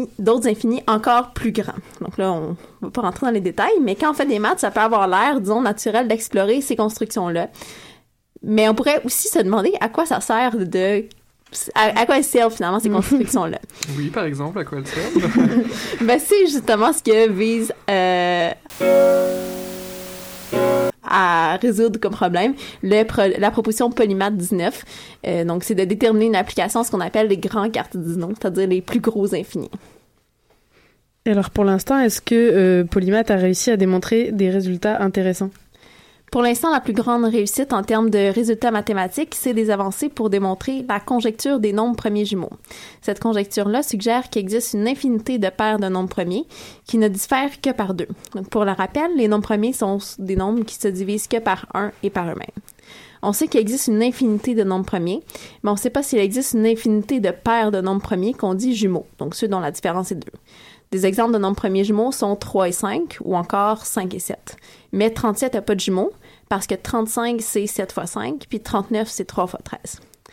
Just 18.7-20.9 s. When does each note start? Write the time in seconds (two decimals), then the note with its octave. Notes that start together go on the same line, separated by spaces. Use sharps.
18.80 F#3 A#3 C#4 F#4
20.52 B2 G#3 C#4 F#4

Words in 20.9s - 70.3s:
à résoudre comme problème le pro- la proposition Polymath 19. Euh, donc, c'est de déterminer une application, ce qu'on appelle les grands cardinaux, c'est-à-dire les plus gros infinis. Alors pour l'instant, est-ce que euh, Polymath a réussi à démontrer des résultats intéressants? Pour l'instant, la plus grande réussite en termes de résultats mathématiques, c'est des avancées pour démontrer la conjecture des nombres premiers jumeaux. Cette conjecture-là suggère qu'il existe une infinité de paires de nombres premiers qui ne diffèrent que par deux. Pour le rappel, les nombres premiers sont des nombres qui se divisent que par un et par eux-mêmes. On sait qu'il existe une infinité de nombres premiers, mais on ne sait pas s'il existe une infinité de paires de nombres premiers qu'on dit jumeaux, donc ceux dont la différence est 2. Des exemples de nombres premiers jumeaux sont 3 et 5 ou encore 5 et 7. Mais 37 n'a pas de jumeaux parce que 35 c'est 7 fois 5 puis 39 c'est 3 fois 13.